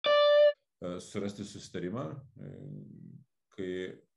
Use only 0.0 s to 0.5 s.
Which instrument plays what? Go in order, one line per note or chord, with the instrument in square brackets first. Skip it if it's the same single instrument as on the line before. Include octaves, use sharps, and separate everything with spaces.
[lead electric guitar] D5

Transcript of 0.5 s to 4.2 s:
surasti susitarimą, e, kai